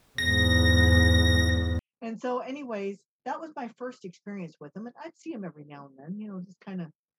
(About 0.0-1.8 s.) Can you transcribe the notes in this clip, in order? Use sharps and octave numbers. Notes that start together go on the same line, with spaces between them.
E2 G#2 A#6